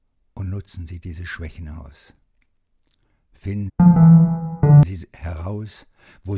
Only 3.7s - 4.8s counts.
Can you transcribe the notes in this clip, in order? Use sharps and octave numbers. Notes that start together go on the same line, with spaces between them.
F3
E3
D3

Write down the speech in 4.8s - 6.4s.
Sie heraus, wo